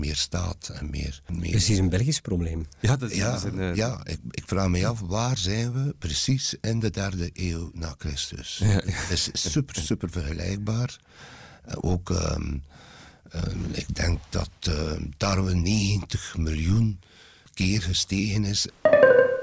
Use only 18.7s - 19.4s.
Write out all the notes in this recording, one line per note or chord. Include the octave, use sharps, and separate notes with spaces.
D#5
D5
C5
B4
C5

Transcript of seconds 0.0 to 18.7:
meer staat. En meer, meer... Precies een Belgisch probleem. Ja, dat is, ja, een, uh... ja ik, ik, vraag me af, waar zijn we precies in de derde eeuw na Christus? Ja. Het is super, super vergelijkbaar. Uh, ook, um, um, ik denk dat uh, tarwe 90 miljoen keer gestegen is